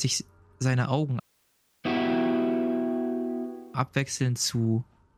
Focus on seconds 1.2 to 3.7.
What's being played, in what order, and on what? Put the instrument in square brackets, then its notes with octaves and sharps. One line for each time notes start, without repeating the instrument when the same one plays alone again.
[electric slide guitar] B3 E4 F#4 G4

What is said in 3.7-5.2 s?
abwechselnd zu